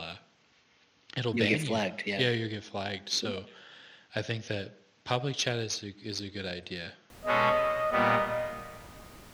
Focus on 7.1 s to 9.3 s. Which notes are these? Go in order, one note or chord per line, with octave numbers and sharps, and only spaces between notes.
B2 G#3 C#4 F#4 A4 D#5
A#2 G3 B3 D#5